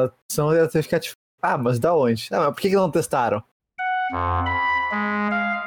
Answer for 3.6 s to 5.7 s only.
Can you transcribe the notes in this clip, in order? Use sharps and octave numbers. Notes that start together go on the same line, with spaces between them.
F#5
F2
B5
G#3
F5